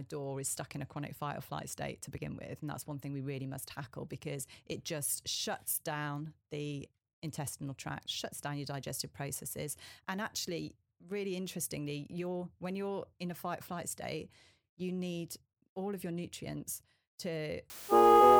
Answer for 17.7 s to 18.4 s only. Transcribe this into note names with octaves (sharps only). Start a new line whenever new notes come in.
A#2 G#4
B2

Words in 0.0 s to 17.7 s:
door, is stuck in a chronic fight or flight state to begin with. And that's one thing we really must tackle because it just shuts down the intestinal tract, shuts down your digestive processes. And actually, really interestingly, you're, when you're in a fight or flight state, you need all of your nutrients to